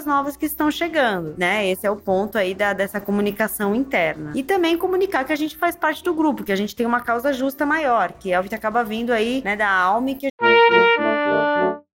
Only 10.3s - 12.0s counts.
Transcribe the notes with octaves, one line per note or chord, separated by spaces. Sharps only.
A#2 A3 A#4
A#2 F#3 A3 A#4
A2 A3 D4
G2 D#3 A3
F#2 F#3 A3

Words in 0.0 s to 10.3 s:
novas que estão chegando, né? Esse é o ponto aí da, dessa comunicação interna. E também comunicar que a gente faz parte do grupo, que a gente tem uma causa justa maior, que é o que acaba vindo aí, né, da Alme, que a